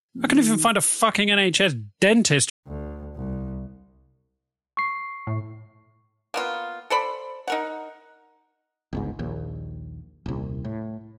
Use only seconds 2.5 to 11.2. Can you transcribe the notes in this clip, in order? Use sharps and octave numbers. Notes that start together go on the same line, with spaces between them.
D2
C2
C#6 C7
A2
A#3 B3 F4
A4 C5 D5 B5
D#4 A#4 F#5
G1 C#2 G#2
A#1 D#2
D#1 C2
A2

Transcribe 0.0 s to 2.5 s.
I can even find a fucking NHS dentist